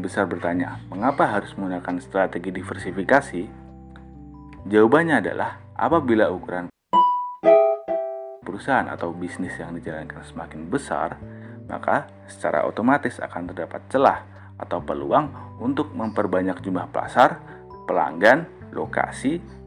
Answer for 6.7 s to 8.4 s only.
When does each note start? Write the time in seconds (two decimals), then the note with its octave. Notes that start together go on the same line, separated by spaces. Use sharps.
6.93 B5
7.43 G4 G#4 E5 G5
7.88 G4 E5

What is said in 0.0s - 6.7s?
besar bertanya, mengapa harus menggunakan strategi diversifikasi? Jawabannya adalah, apabila ukuran